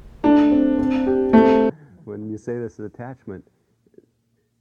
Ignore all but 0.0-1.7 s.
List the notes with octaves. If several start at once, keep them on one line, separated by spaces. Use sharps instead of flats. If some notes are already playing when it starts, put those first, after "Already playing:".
A3 D4
C4
C4
G4
A3 C4